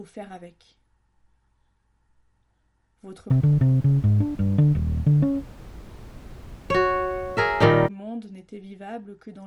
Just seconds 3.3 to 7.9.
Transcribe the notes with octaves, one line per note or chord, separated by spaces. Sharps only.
C3
D3
C3
C#3
G#2
D4
G2
D3
D#1
D3
C#4
F#4 C#5
G#4 A#4 E5
A#2 D#3 G3 D#4